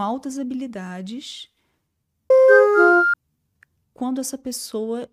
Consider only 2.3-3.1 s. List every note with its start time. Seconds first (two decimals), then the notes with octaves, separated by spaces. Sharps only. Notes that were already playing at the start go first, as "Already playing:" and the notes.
Already playing: C5
2.48 G#4 G6
2.75 F4 F6